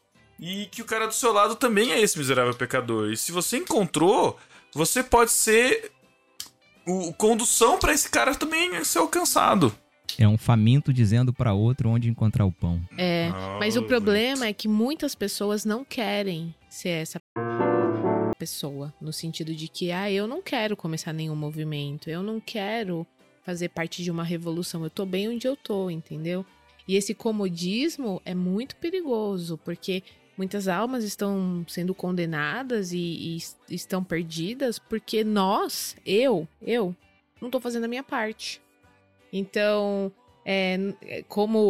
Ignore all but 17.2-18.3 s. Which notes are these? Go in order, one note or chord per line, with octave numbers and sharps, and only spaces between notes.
A#2
F#3 B3 D4 F4
A2
F#3 A3 D4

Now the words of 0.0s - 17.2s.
E que o cara do seu lado também é esse miserável pecador. E se você encontrou, você pode ser o condução pra esse cara também ser alcançado. É um faminto dizendo para outro onde encontrar o pão. É, Ah, mas o problema é que muitas pessoas não querem ser essa